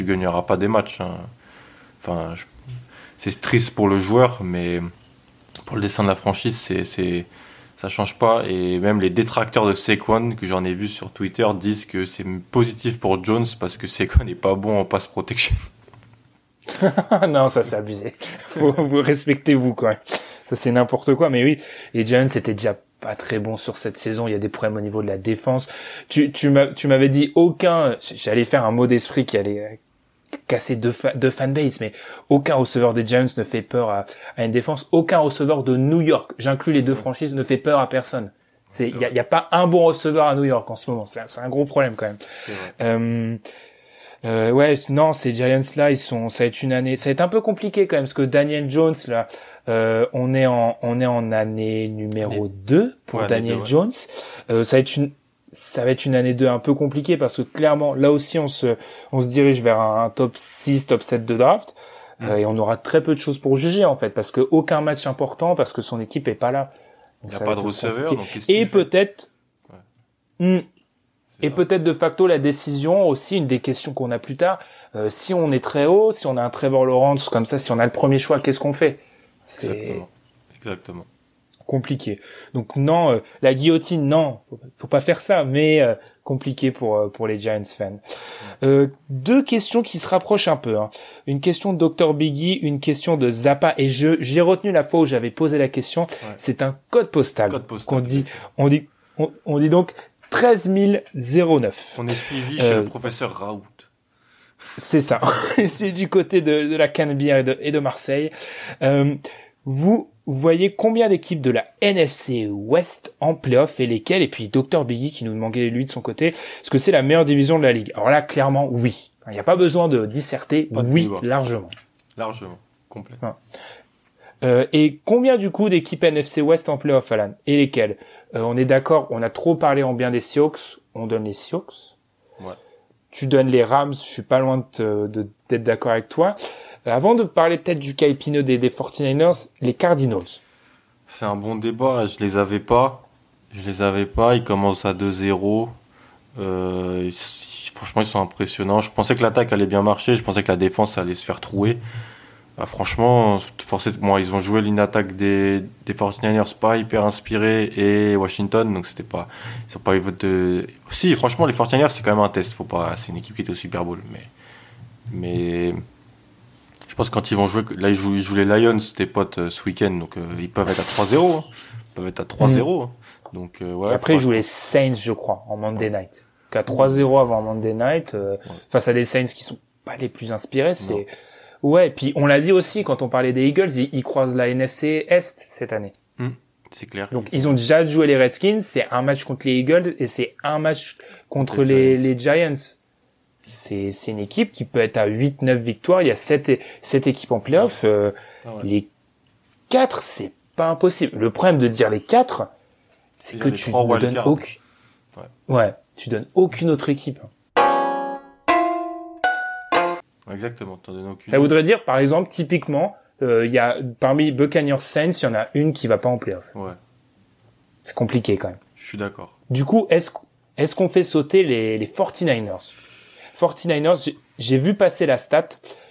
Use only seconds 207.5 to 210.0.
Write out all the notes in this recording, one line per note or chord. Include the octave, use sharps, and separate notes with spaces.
F3 G3 B3 C#4
E4 F4
F#5
F3 A#3 F4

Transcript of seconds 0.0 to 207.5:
gagneras pas des matchs. Hein. Enfin, c'est triste pour le joueur, mais pour le dessin de la franchise, c'est, c'est, ça change pas. Et même les détracteurs de Saquon, que j'en ai vu sur Twitter, disent que c'est positif pour Jones parce que Saquon n'est pas bon en pass protection. non, ça c'est abusé. vous respectez-vous quoi. Ça c'est n'importe quoi. Mais oui, et Jones c'était déjà pas très bon sur cette saison. Il y a des problèmes au niveau de la défense. Tu, tu m'avais dit aucun, j'allais faire un mot d'esprit qui allait euh, casser deux, deux fanbase, mais aucun receveur des Giants ne fait peur à, à une défense. Aucun receveur de New York, j'inclus les deux franchises, ne fait peur à personne. C'est, il y a, y a, pas un bon receveur à New York en ce moment. C'est un, gros problème quand même. Euh, ouais, non, ces Giants là, ils sont, ça va être une année, ça va être un peu compliqué quand même, parce que Daniel Jones là, euh, on est en, on est en année numéro 2 pour Daniel Jones. Euh, ça va être une, ça va être une année 2 un peu compliquée parce que clairement, là aussi, on se, on se dirige vers un, top 6, top 7 de draft. Mm. Euh, et on aura très peu de choses pour juger en fait, parce que aucun match important, parce que son équipe est pas là. Il n'y a pas de receveur. Donc et peut-être, hmm. Et peut-être de facto la décision aussi, une des questions qu'on a plus tard, euh, si on est très haut, si on a un Trevor Lawrence comme ça, si on a le premier choix, qu'est-ce qu'on fait? Exactement. Exactement. Compliqué. Donc non, euh, la guillotine, non, faut, faut pas faire ça, mais euh, compliqué pour pour les Giants fans. deux questions qui se rapprochent un peu. Hein. Une question de Dr Biggie, une question de Zappa, et je j'ai retenu la fois où j'avais posé la question. C'est un code postal, code postal qu'on dit. On dit on dit donc 13 009. On est suivi chez le euh, professeur Raoult. C'est ça. c'est du côté de, de la Canebière et de, et de Marseille. Euh, vous voyez combien d'équipes de la NFC West en playoff et lesquelles Et puis Dr Biggie qui nous demandait lui de son côté, est-ce que c'est la meilleure division de la ligue? Alors là, clairement, oui. Il n'y a pas besoin de disserter. oui, largement. Largement, complètement. Euh, et combien du coup d'équipes NFC West en playoff, Alan? Et lesquelles? Euh, On est d'accord, on a trop parlé en bien des Seahawks, on donne les Seahawks. Ouais. Tu donnes les Rams, je suis pas loin de, de- d'être d'accord avec toi. Euh, avant de parler peut-être du Caipino des, des 49ers, les Cardinals. C'est un bon débat. Je les avais pas. Je les avais pas. Ils commencent à 2-0. Euh, ils- franchement, ils sont impressionnants. Je pensais que l'attaque allait bien marcher. Je pensais que la défense allait se faire trouer. Bah, franchement, forcément, ils ont joué une attaque des, des 49ers pas hyper inspirée et Washington, donc c'était pas, ils ont pas eu de. Si, franchement, les 49ers c'est quand même un test. Faut pas, c'est une équipe qui était au Super Bowl, mais, mais je pense que quand ils vont jouer, là ils jouent, ils jouent les Lions, tes potes euh, ce week-end, donc euh, ils peuvent être à 3-0, hein. ils peuvent être à 3-0. hein. Donc euh, ouais. Après, ils jouent les Saints, je crois, en Monday Night. Donc à 3-0 avant Monday Night, euh, face à des Saints qui sont pas les plus inspirés, c'est... Ouais, et puis on l'a dit aussi quand on parlait des Eagles, ils, ils croisent la NFC Est cette année. c'est clair. Donc ils ont déjà joué les Redskins, c'est un match contre les Eagles et c'est un match contre Les les, les Giants. C'est c'est une équipe qui peut être à 8-9 victoires, il y a 7, sept équipes en playoff. euh, Ah ouais. Les 4, c'est pas impossible. Le problème de dire les 4, c'est que tu ne donnes aucune... Ouais. Ouais, tu donnes aucune autre équipe.